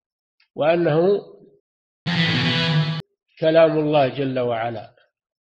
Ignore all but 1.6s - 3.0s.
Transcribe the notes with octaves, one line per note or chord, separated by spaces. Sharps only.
F2
E3
A2
B2
E3